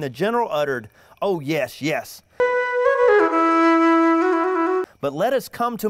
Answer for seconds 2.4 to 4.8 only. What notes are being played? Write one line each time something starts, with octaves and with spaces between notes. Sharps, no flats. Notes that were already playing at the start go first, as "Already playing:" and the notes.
Already playing: B4
C#5
B4
G#4
E4
E4
F#4
E4
F#4
E4
F#4